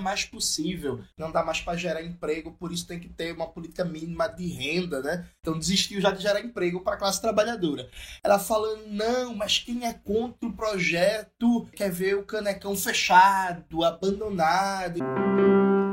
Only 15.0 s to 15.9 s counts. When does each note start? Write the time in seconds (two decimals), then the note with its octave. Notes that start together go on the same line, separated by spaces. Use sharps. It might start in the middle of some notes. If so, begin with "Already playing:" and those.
Already playing: C3
15.16 G3
15.38 G3